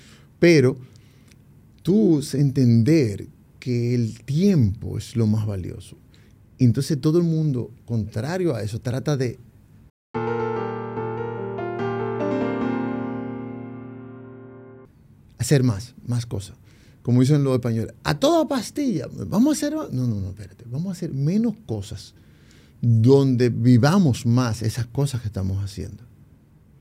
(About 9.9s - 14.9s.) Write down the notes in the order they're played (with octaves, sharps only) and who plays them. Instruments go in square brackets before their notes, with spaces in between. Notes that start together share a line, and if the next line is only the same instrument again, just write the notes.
[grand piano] A#2 A4
A#4
A4
G3 G4
A#2 A4
A#4
G3
F4
A#2 G4
A4
G3 D4
C4
A#3
A#2 C4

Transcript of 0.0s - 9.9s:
Pero tú entender que el tiempo es lo más valioso. Entonces todo el mundo, contrario a eso, trata de